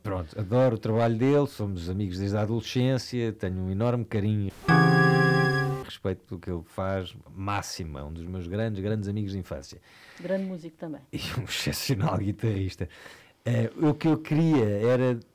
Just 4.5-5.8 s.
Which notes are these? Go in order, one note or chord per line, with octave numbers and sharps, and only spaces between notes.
C#3 E3 C4 G4 F#5 D6 G#6